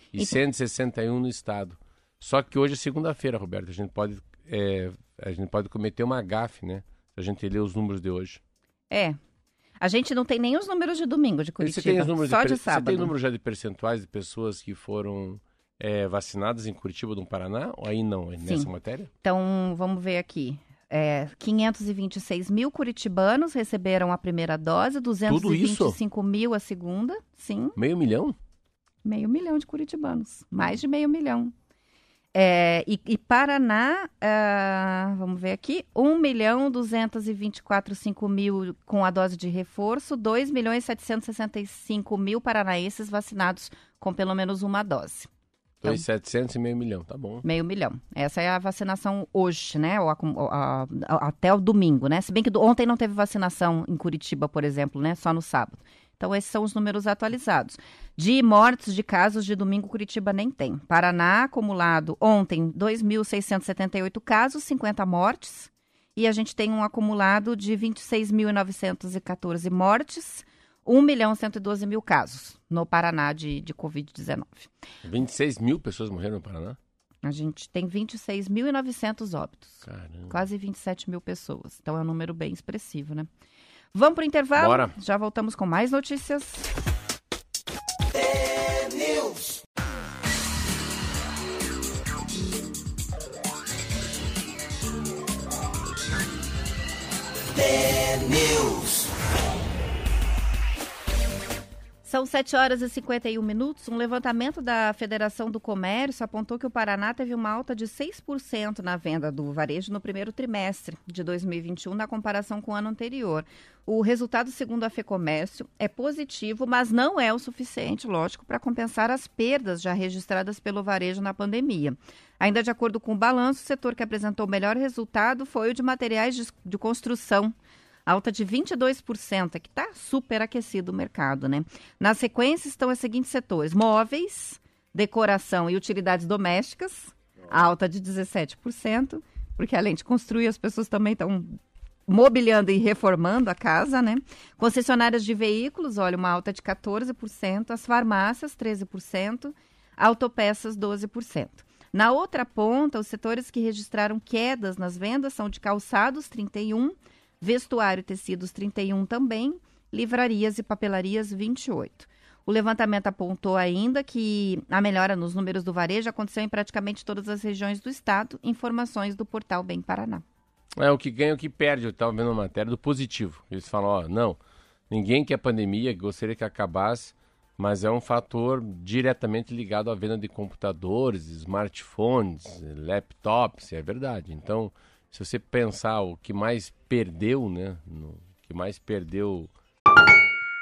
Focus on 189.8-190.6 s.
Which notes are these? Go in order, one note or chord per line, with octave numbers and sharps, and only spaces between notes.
D6
F6
C#7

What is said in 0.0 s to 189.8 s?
e Então- 161 no estado. Só que hoje é segunda-feira, Roberto. A gente pode, é, a gente pode cometer uma gafe, né? Se a gente ler os números de hoje. É. A gente não tem nem os números de domingo de Curitiba, Você tem, os números só de, de, per- Você sábado. tem número já de percentuais de pessoas que foram é, vacinadas em Curitiba do Paraná? Ou aí não, é nessa Sim. matéria? Então, vamos ver aqui. É, 526 mil curitibanos receberam a primeira dose, 225 mil a segunda, sim. Meio milhão? Meio milhão de curitibanos. Mais de meio milhão. É, e, e Paraná, ah, vamos ver aqui, 1 milhão 224 5 mil com a dose de reforço, 2 milhões 765 mil paranaenses vacinados com pelo menos uma dose. Então- 2,700 e meio milhão, tá bom. Meio milhão. Essa é a vacinação hoje, né? Ou a- a- até o domingo, né? Se bem que do- ontem não teve vacinação em Curitiba, por exemplo, né? Só no sábado. Então, esses são os números atualizados. De mortes de casos de domingo, Curitiba nem tem. Paraná, acumulado ontem, 2.678 casos, 50 mortes. E a gente tem um acumulado de 26.914 mortes, 1 milhão 112 mil casos no Paraná de, de Covid-19. 26 mil pessoas morreram no Paraná? A gente tem 26.900 óbitos. Caramba. Quase 27 mil pessoas. Então é um número bem expressivo, né? Vamos para o intervalo? Bora. Já voltamos com mais notícias. São 7 horas e 51 minutos. Um levantamento da Federação do Comércio apontou que o Paraná teve uma alta de 6% na venda do varejo no primeiro trimestre de 2021, na comparação com o ano anterior. O resultado, segundo a FEComércio, é positivo, mas não é o suficiente, lógico, para compensar as perdas já registradas pelo varejo na pandemia. Ainda de acordo com o balanço, o setor que apresentou o melhor resultado foi o de materiais de, de construção alta de 22%, que está super aquecido o mercado, né? Na sequência estão os seguintes setores: móveis, decoração e utilidades domésticas, alta de 17%, porque além de construir, as pessoas também estão mobiliando e reformando a casa, né? Concessionárias de veículos, olha, uma alta de 14%, as farmácias 13%, autopeças 12%. Na outra ponta, os setores que registraram quedas nas vendas são de calçados 31, vestuário e tecidos 31 também, livrarias e papelarias 28. O levantamento apontou ainda que a melhora nos números do varejo aconteceu em praticamente todas as regiões do estado, informações do portal Bem Paraná. É o que ganha o que perde. Eu estava vendo uma matéria do positivo. Eles falam, ó, não, ninguém quer pandemia, gostaria que acabasse, mas é um fator diretamente ligado à venda de computadores, smartphones, laptops, é verdade. Então, se você pensar o que mais perdeu, né, no, que mais perdeu,